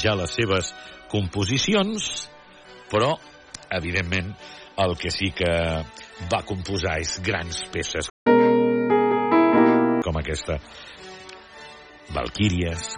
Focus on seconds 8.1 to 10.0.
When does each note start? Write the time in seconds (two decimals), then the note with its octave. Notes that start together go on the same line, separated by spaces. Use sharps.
8.26 B2 G#3 C#4 A#4
8.90 G#4
9.11 G#4
9.32 E4
9.53 B2 A#3 D#4 E4 G4 A#4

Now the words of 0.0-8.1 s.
ja les seves composicions, però, evidentment, el que sí que va composar és grans peces